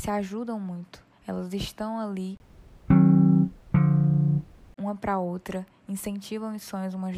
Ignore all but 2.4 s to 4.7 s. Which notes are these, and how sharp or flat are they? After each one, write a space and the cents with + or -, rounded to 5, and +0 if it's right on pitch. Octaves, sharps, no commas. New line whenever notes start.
D#3 -5 F#3 +0 C4 +35
D3 -10 F3 +0